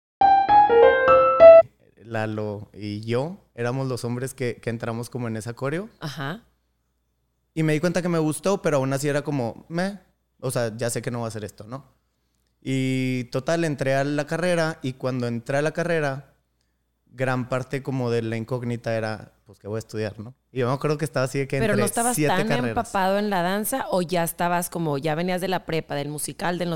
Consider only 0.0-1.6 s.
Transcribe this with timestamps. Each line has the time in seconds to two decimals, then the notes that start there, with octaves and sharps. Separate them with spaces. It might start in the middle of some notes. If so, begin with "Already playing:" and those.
0.21 G5
0.49 G#5
0.69 A#4
0.83 C5
1.08 E6
1.40 E5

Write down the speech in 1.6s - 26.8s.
Lalo y yo, éramos los hombres que, que entramos como en esa coreo. Ajá. Y me di cuenta que me gustó, pero aún así era como, me, o sea, ya sé que no va a hacer esto, ¿no? Y total, entré a la carrera y cuando entré a la carrera, gran parte como de la incógnita era, pues, ¿qué voy a estudiar, no? Y yo me acuerdo que estaba así de que Pero no estabas tan empapado en la danza o ya estabas como, ya venías de la prepa, del musical, del no